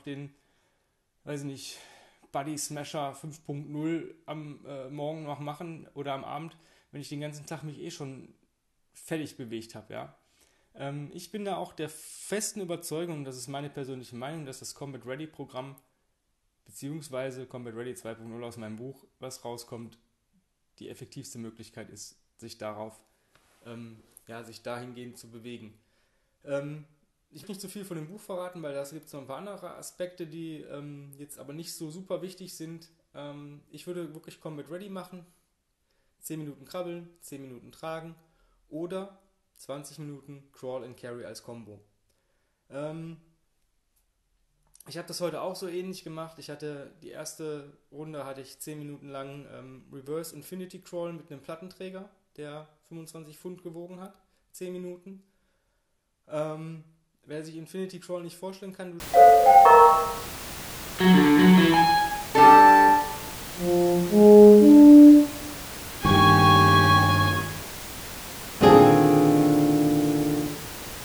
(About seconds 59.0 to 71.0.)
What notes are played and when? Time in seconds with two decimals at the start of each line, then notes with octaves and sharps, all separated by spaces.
59.14 A4 C5 C#5 F5
59.43 C5 G5
59.65 A#4 D#5 E5 A#5 C#6 D6
61.00 F#3
61.14 D3
61.39 F#3
61.57 E3
61.74 G#5
62.35 G3 D4 A4 A5
63.58 F3
64.11 G#3
64.61 D4
66.05 G2 D#3 G4 G#5 C#6
68.61 A#2 D3 D#3 C4 D4 G#4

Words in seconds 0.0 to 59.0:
den, weiß ich nicht, Body Smasher 5.0 am äh, Morgen noch machen oder am Abend, wenn ich den ganzen Tag mich eh schon fertig bewegt habe, ja. Ähm, ich bin da auch der festen Überzeugung, das ist meine persönliche Meinung, dass das Combat Ready Programm beziehungsweise Combat Ready 2.0 aus meinem Buch, was rauskommt, die effektivste Möglichkeit ist, sich darauf, ähm, ja, sich dahingehend zu bewegen. Ähm, ich nicht zu viel von dem Buch verraten, weil da gibt es noch ein paar andere Aspekte, die ähm, jetzt aber nicht so super wichtig sind. Ähm, ich würde wirklich Combat Ready machen. 10 Minuten krabbeln, 10 Minuten tragen oder 20 Minuten Crawl and Carry als Combo. Ähm, ich habe das heute auch so ähnlich gemacht. Ich hatte die erste Runde hatte ich 10 Minuten lang ähm, Reverse Infinity Crawl mit einem Plattenträger, der 25 Pfund gewogen hat. 10 Minuten. Ähm, wer sich Infinity Crawl nicht vorstellen kann, du